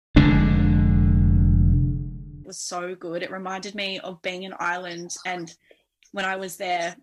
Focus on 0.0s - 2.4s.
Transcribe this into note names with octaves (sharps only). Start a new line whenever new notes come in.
F1 D3 G#3 D4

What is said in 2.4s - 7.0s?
was so good. It reminded me of being in Ireland. And when I was there